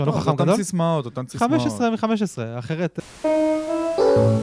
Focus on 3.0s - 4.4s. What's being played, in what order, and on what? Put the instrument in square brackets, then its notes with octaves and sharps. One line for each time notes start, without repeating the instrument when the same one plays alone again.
[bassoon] D#4
E4
[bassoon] C#4 [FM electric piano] G4 A4 B4
[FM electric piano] A2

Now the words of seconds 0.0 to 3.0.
אני לא זה חכם אותן גדול. סיסמאות, אותן סיסמאות. 15 מ-15, אחרת